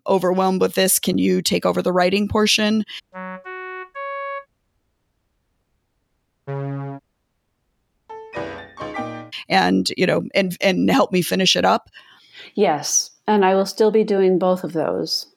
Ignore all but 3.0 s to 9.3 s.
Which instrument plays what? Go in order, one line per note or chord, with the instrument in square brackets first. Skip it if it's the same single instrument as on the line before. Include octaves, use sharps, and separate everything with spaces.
[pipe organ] F#3
F#4
C#5
[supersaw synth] C#3
[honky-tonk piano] A4
F#1 C2 B4 D5 A#6 D#7
A6
C#2 D#4 C6 C#6
A#2 D#4 G5 D6 B6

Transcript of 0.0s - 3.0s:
overwhelmed with this. Can you take over the writing portion